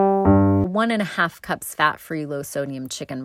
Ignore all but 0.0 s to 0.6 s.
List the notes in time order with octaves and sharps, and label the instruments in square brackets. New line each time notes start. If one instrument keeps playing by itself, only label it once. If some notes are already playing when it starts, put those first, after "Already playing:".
Already playing: [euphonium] G3
[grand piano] G2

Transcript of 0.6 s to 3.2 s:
one and a half cups fat free low sodium chicken